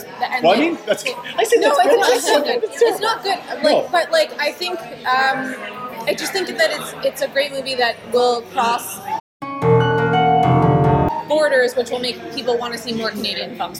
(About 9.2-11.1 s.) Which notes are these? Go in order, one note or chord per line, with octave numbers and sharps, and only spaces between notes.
C#4
E1
F#6
A#3
F#5
F1
D3
C#2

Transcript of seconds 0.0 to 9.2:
just. And Well, I mean, that's I said no, that's good. it's not, That's it's so not good. It's not good. Like, No. but like I think, um, I just think that it's it's a great movie that will cross